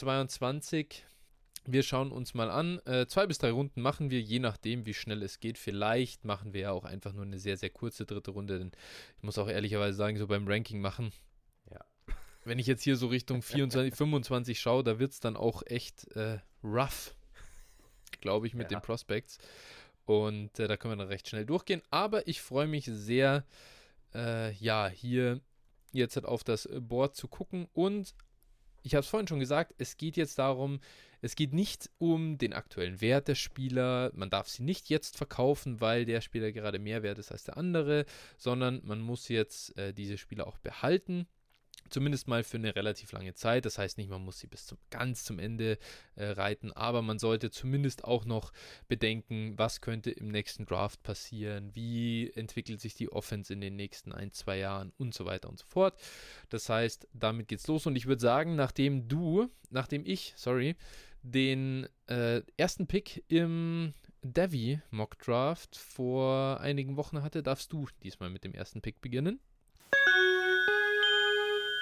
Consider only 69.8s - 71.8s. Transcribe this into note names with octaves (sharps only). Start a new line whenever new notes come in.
C#5 G#6
F#4 F#6
G#4
G7